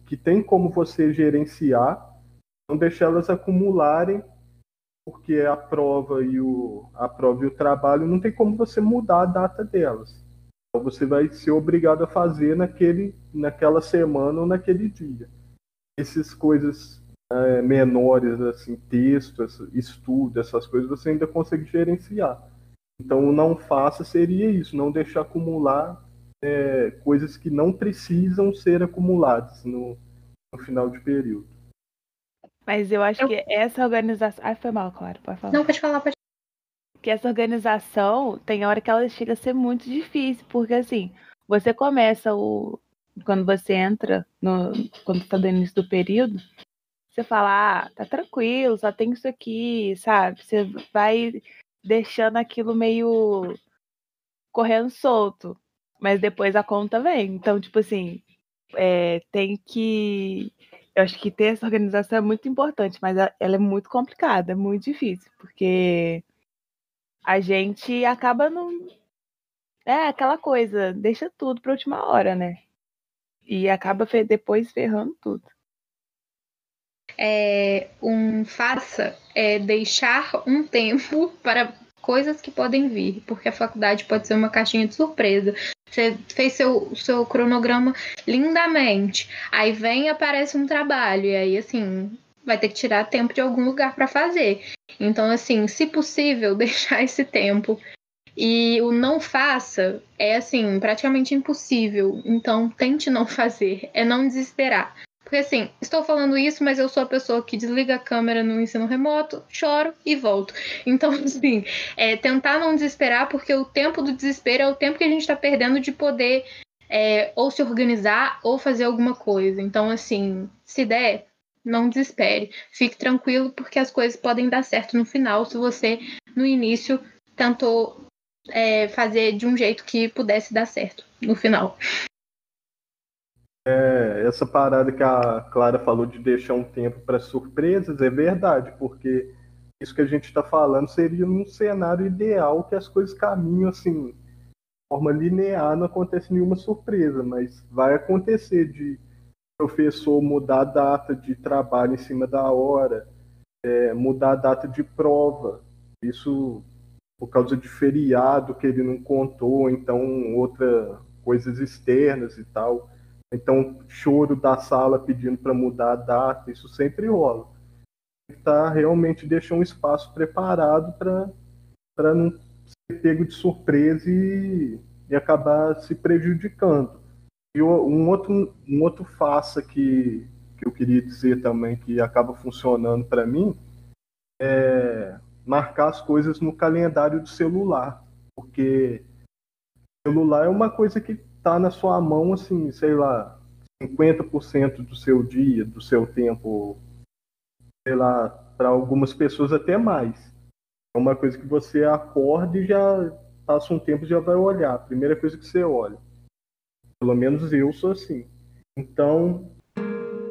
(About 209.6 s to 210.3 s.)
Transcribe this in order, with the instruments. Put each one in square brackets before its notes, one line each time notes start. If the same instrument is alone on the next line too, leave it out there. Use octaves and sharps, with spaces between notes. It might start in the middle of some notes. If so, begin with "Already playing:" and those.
[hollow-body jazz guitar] G#3 A#3